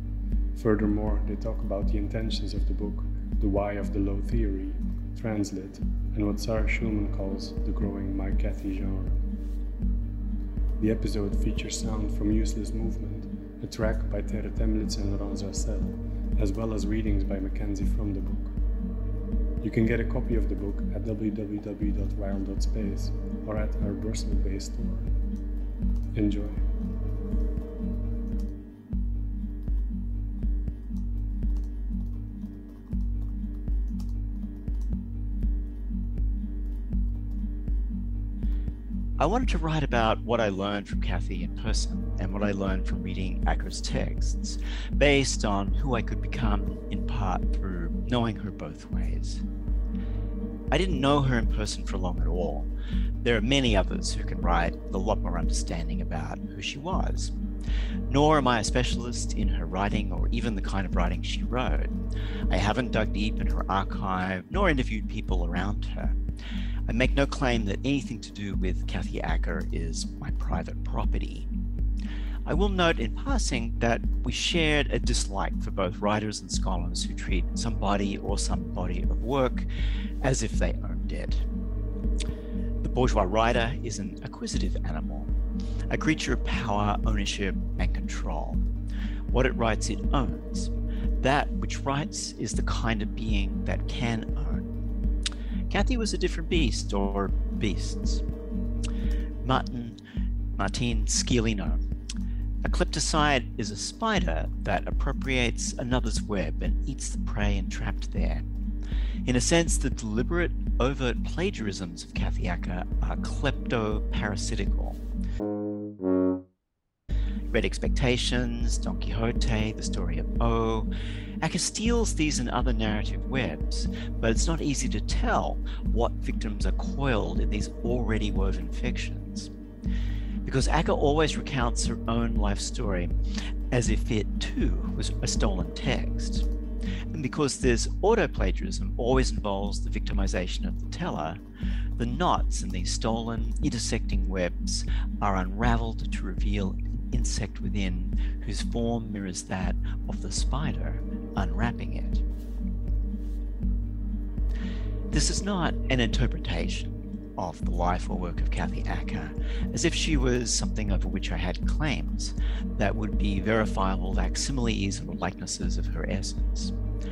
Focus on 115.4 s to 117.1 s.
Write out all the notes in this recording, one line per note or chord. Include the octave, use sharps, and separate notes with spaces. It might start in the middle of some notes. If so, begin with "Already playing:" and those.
Already playing: G#2
F#2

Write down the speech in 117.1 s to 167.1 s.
Great Expectations, Don Quixote, The Story of O. Acker steals these and other narrative webs, but it's not easy to tell what victims are coiled in these already woven fictions. Because Acker always recounts her own life story as if it too was a stolen text. And because this auto-plagiarism always involves the victimization of the teller, the knots in these stolen, intersecting webs are unraveled to reveal insect within whose form mirrors that of the spider unwrapping it. This is not an interpretation of the life or work of Kathy Acker, as if she was something over which I had claims that would be verifiable facsimiles or likenesses of her essence.